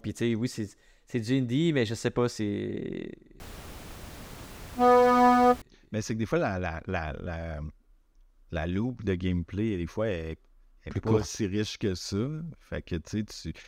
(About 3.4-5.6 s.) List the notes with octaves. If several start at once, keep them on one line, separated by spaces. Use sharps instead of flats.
B3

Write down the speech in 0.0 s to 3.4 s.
puis tu sais, oui, c'est c'est du indie, mais je sais pas, c'est.